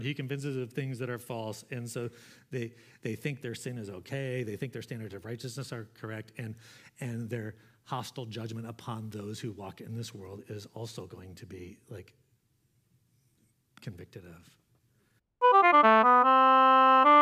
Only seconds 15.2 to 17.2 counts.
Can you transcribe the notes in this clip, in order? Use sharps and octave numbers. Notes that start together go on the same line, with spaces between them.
B4
G4
F4
D4
A3
B3
C4
D4